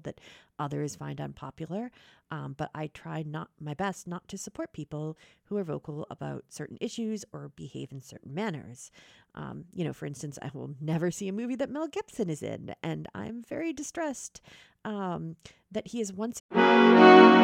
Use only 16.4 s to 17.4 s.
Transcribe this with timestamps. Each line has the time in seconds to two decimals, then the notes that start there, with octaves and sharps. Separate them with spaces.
16.54 F#3 A#3 C#4 G#4 B4
16.93 D#4 F#4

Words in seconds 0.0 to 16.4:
that others find unpopular. Um, but I try not my best not to support people who are vocal about certain issues or behave in certain manners. Um, you know, for instance, I will never see a movie that Mel Gibson is in, and I'm very distressed um, that he is once